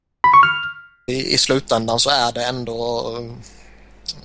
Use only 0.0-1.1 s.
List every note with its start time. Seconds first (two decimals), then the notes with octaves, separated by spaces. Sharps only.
0.24 B5
0.34 C#6
0.43 F6